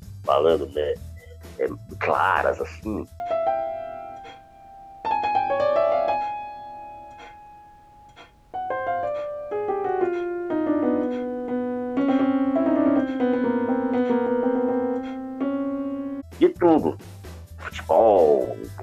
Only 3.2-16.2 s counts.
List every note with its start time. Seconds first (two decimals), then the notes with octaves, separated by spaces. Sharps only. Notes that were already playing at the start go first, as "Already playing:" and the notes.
Already playing: F5
3.31 E5
3.47 G5
5.05 A5
5.11 G#5
5.24 G#5
5.35 G5
5.50 C#5
5.60 D5
5.76 E5
5.92 F5
6.08 G#5
8.54 F#5
8.70 C5
8.87 F5
9.03 D5
9.51 G#4
9.68 G4
9.84 F#4
10.01 F4
10.50 D#4
10.66 D4
10.83 B3
11.48 B3
11.97 C#4
12.08 C4
12.19 C#4
12.56 E4
12.66 D#4
12.76 D4
12.86 C#4
12.96 C4
13.20 B3
13.33 B3
13.44 A#3
13.68 C4
13.93 B3
14.09 A#3
14.26 B3
14.43 C4
14.55 B3
14.68 C4
15.41 C#4